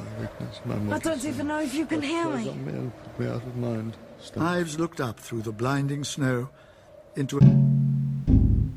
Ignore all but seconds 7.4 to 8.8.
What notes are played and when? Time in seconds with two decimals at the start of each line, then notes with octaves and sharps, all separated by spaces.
7.41 C#3 F#3 A3
8.27 G1 D2 A2 C4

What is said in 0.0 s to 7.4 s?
my weakness, my I don't even know if you can hear me. me put me out of mind. Ives looked up through the blinding snow into